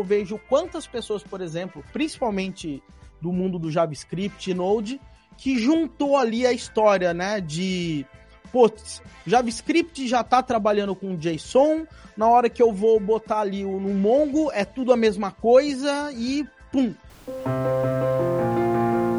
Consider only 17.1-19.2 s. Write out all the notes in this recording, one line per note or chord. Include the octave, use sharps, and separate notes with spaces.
C4
C3
C4
C3
C4
F3
A#2
F4
A#2
F3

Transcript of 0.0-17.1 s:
vejo quantas pessoas, por exemplo, principalmente do mundo do JavaScript e Node, que juntou ali a história, né, de putz, JavaScript já tá trabalhando com JSON, na hora que eu vou botar ali no Mongo é tudo a mesma coisa e pum,